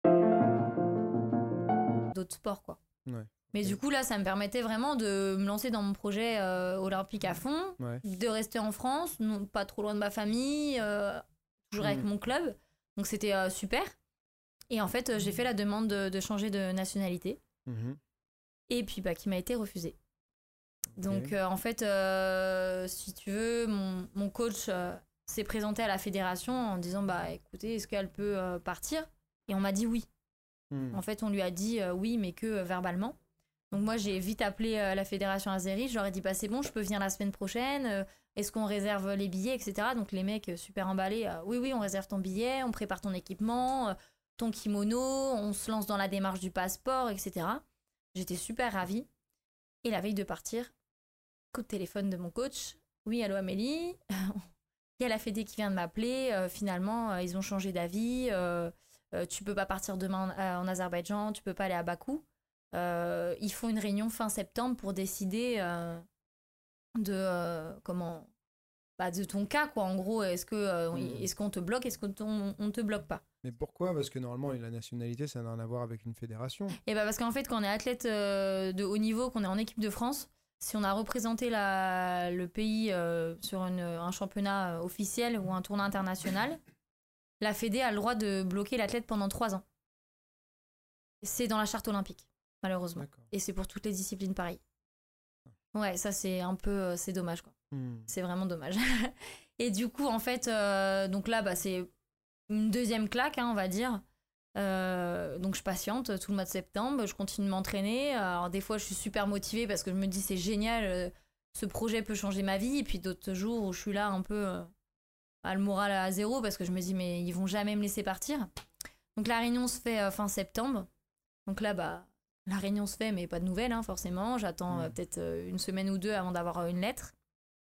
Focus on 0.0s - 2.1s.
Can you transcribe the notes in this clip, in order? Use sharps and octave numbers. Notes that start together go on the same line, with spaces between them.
F3 E5
A3
F5
A#2
A#2
F3
A3
A#2
A#2
F3
A3 F#5
A#2